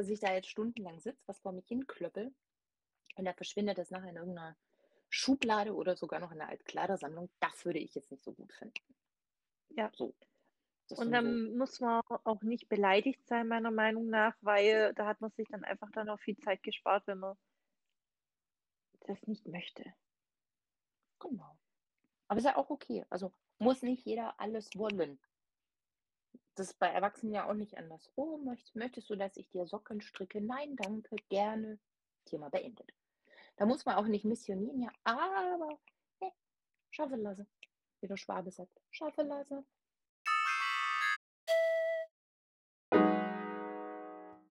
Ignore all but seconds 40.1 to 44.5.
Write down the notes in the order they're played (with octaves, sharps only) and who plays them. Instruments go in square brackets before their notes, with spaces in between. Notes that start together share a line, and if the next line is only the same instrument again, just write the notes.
[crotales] D#6 E6 A6 C#7 E7
C#6 F6 G6 C7 D#7
C#6 D6 B6 F#7
D6 E6
G#6 A6 C7
[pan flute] E5
[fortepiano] F#3 G#3 D#4 G#4 B4